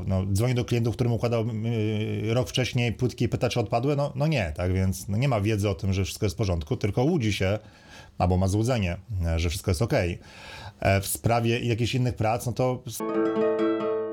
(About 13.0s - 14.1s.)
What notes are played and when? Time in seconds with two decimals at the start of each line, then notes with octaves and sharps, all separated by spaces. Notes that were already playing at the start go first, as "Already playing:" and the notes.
Already playing: E3 A3 C#5
13.09 D#5
13.14 A2
13.25 E5
13.36 A3
13.41 D#5
13.59 A2 E5
13.80 A3 D#5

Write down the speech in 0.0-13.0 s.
No, dzwoni do klientów, którym układał yy, rok wcześniej płytki i pyta, czy odpadły? No, no nie, tak więc no nie ma wiedzy o tym, że wszystko jest w porządku, tylko łudzi się, albo ma złudzenie, że wszystko jest ok. E, w sprawie jakichś innych prac, no to